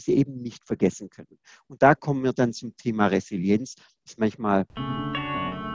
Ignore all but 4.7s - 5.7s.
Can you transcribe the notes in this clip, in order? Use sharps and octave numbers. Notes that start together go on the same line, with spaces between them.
C#3 A3
C#3
D3
D4 F#4 C#5
F#2
F#2
A3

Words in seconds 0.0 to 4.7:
sie eben nicht vergessen können. Und da kommen wir dann zum Thema Resilienz. Es ist manchmal,